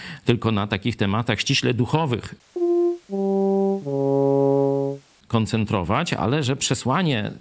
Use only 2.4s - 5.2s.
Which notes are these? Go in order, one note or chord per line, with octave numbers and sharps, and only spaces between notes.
F4
G3
C#3